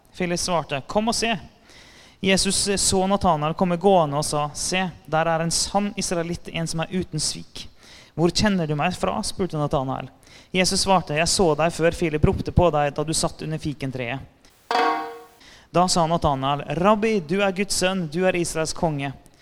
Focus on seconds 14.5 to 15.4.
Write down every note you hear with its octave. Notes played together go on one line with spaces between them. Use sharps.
D#3 A#3 F#4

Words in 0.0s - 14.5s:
Philip svarte, Kom og se. Jesus så Natanael komme gående og sa, Se, der er en sann israelitt, en som er uten svik. Hvor kjenner du meg fra? spurte Natanael. Jesus svarte, Jeg så deg før Philip ropte på deg da du satt under fikentreet.